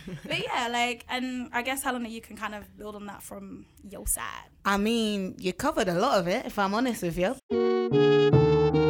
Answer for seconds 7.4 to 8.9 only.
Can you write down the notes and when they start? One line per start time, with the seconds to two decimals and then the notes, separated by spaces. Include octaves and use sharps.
7.50 A#3 F#4 G#4
7.91 D3 G#4
8.32 D#2 A4
8.73 D#3 A#4